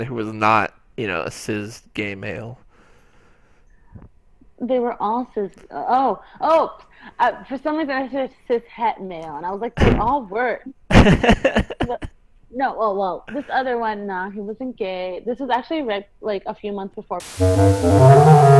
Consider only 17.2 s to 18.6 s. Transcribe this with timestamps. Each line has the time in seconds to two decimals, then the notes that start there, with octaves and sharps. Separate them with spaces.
17.39 F#2
17.56 G2
17.82 F2
17.91 G2
17.99 C3
18.08 C#3
18.16 D3
18.25 D#3
18.33 D3
18.42 C#3